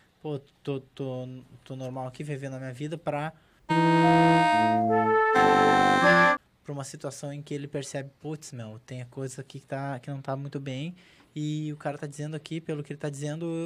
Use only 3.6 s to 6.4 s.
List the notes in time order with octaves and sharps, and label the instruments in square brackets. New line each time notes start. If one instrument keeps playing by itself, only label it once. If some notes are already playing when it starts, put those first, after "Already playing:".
[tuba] E3 [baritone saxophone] D#4
[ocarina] F5
[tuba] A2
[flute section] A4
[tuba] G1 [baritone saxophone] C4 [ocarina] F#5
[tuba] F3 [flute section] D4 G#6 [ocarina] D6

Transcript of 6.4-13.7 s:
pra uma situação em que ele percebe, putz, meu, tem coisa aqui que, tá, que não tá muito bem e o cara tá dizendo aqui, pelo que ele tá dizendo,